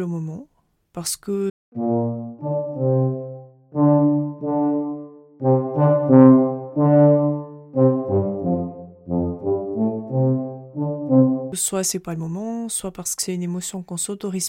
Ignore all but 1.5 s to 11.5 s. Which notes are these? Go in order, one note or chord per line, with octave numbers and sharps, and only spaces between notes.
A#2 A#3
D3 D4
C3 C4
D3 D4
D3 D4
C3 C4
D3 D4
C3 C4
D3 D4
C3 C4
G2 G3
F2 F3
F2 F3
G2 G3
A2 A3
C3 C4
D3 D4
C3 C4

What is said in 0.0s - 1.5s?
le moment, parce que